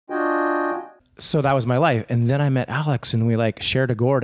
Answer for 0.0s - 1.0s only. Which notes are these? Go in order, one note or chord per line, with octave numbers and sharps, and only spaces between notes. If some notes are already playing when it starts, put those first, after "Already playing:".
D4 F4 F#4 D#5 G5 G#5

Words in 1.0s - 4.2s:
so that was my life. And then I met Alex, and we like shared a gourd.